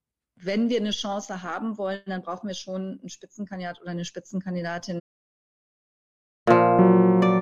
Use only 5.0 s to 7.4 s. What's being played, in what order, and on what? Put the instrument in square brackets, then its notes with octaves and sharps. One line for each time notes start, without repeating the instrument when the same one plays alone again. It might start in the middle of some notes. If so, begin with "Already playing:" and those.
[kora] A#2 F3
[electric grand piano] F#3
[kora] D5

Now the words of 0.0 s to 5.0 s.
wenn wir eine Chance haben wollen, dann brauchen wir schon einen Spitzenkandidat oder eine Spitzenkandidatin